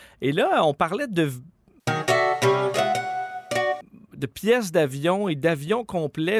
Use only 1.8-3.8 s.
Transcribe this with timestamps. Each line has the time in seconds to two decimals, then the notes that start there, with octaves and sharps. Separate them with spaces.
1.87 D#3 F#3 G#4
2.08 F#4 A4 D5 E5
2.42 C3 G3 C#4
2.74 G#3 F4 E5 F#5
2.95 F#5
3.51 F#4 D5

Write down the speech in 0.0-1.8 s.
Et là, on parlait de,